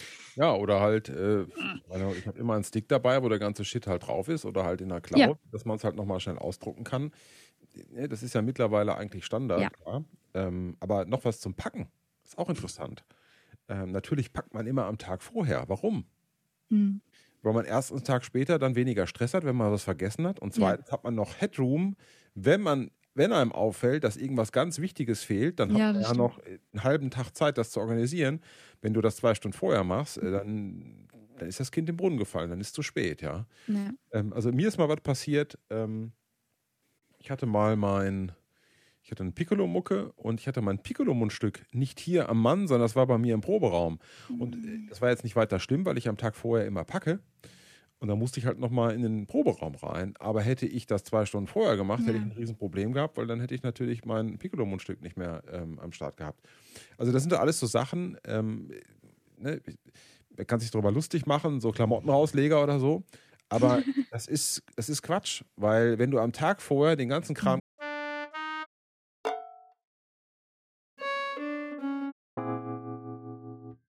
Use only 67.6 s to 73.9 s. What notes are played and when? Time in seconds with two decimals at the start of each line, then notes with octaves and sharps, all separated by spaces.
67.80 D4
68.33 D#4
69.25 A4 F5 F#5
71.00 C#5
71.38 D4
71.80 C#4
72.37 A#2 C4 E4 G#4 F#5 D6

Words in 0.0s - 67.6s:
Ja, oder halt, äh, ich habe immer einen Stick dabei, wo der ganze Shit halt drauf ist oder halt in der Cloud, ja. dass man es halt nochmal schnell ausdrucken kann. Das ist ja mittlerweile eigentlich Standard. Ja. Ähm, aber noch was zum Packen ist auch interessant. Ähm, natürlich packt man immer am Tag vorher. Warum? Hm. Weil man erstens einen Tag später dann weniger Stress hat, wenn man was vergessen hat. Und zweitens ja. hat man noch Headroom, wenn man wenn einem auffällt, dass irgendwas ganz Wichtiges fehlt, dann ja, hat man ja noch einen halben Tag Zeit, das zu organisieren. Wenn du das zwei Stunden vorher machst, äh, dann, dann ist das Kind im Brunnen gefallen, dann ist es zu spät, ja. ja. Ähm, also mir ist mal was passiert. Ähm, ich hatte mal mein, ich hatte eine Piccolo-Mucke und ich hatte mein Piccolo-Mundstück nicht hier am Mann, sondern das war bei mir im Proberaum. Und äh, das war jetzt nicht weiter schlimm, weil ich am Tag vorher immer packe. Und da musste ich halt nochmal in den Proberaum rein. Aber hätte ich das zwei Stunden vorher gemacht, ja. hätte ich ein Riesenproblem gehabt, weil dann hätte ich natürlich mein Piccolo-Mundstück nicht mehr ähm, am Start gehabt. Also das sind da alles so Sachen, ähm, ne, man kann sich darüber lustig machen, so Klamottenrausleger oder so. Aber das ist, das ist Quatsch, weil wenn du am Tag vorher den ganzen Kram